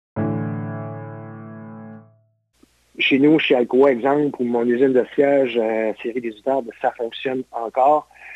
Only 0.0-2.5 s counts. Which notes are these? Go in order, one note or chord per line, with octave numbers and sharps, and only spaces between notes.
A2 D3 E3